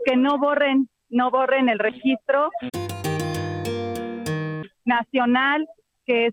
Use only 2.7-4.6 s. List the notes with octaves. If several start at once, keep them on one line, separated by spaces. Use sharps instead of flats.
G2 F4
F4
D#3 G4
F4
G2
A#3
G2
D#3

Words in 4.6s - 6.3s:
nacional, que